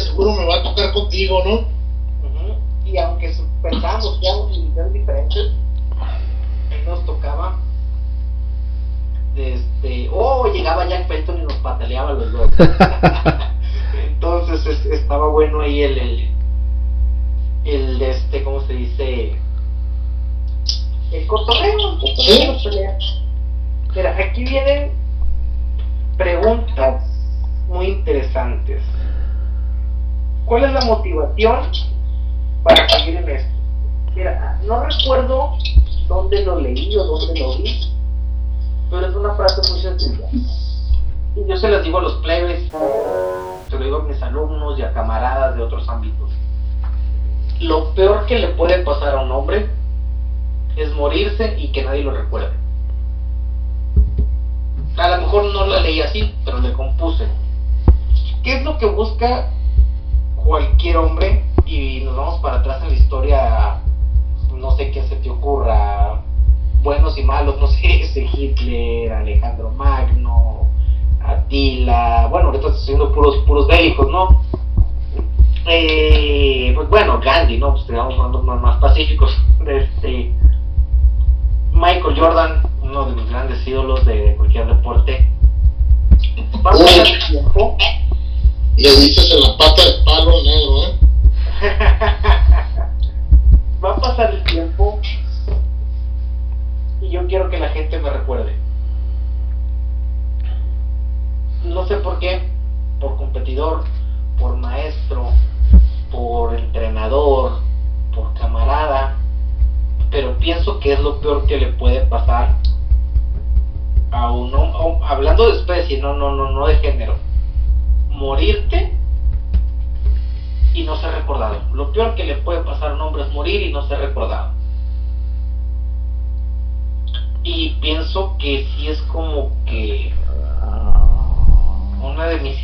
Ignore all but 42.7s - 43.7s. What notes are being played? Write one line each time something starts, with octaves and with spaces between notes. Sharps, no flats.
D#3
C#3
A3
G2
F#2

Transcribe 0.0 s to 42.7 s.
seguro me va a tocar contigo, ¿no? Y aunque pensábamos que éramos divisiones diferentes, él nos tocaba desde, oh, llegaba Jack Pelton y nos pataleaba los dos. Entonces estaba bueno ahí el, el, el, este, ¿cómo se dice? el cotorreo, el Mira, aquí vienen preguntas muy interesantes. ¿Cuál es la motivación para seguir en esto? No recuerdo dónde lo leí o dónde lo vi, pero es una frase muy sencilla. Y yo se las digo a los plebes,